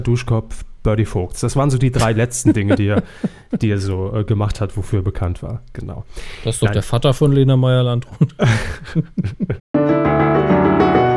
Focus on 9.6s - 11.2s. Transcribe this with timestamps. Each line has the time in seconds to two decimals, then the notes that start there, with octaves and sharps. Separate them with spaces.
9.74 D3 D4
9.89 D3 E4
10.05 D2 E4
10.19 D2 E4
10.35 G3 F#4
10.50 F#2 D4
10.64 G3 E4
10.80 G3 F#4
10.95 B2 F#4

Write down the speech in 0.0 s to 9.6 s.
Duschkopf, Birdie Vogts. Das waren so die drei letzten Dinge, die er, die er so äh, gemacht hat, wofür er bekannt war. Genau. Das ist doch Nein. der Vater von Lena Meyer-Landrut.